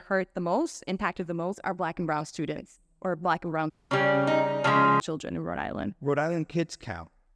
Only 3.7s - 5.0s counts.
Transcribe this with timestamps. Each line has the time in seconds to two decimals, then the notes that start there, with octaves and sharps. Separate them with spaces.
3.91 C#3 G3 C#4
4.27 D#4
4.64 C#3 F3 G#3 C#4